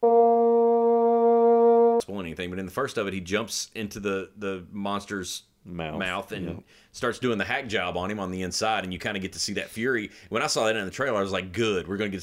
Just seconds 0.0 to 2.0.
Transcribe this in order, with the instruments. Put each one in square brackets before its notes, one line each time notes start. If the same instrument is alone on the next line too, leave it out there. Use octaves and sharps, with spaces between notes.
[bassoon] A#3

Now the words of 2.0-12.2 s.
spoiling anything. But in the first of it, he jumps into the the monster's Mouth, mouth and yeah. starts doing the hack job on him on the inside, and you kind of get to see that fury. When I saw that in the trailer, I was like, "Good, we're going to get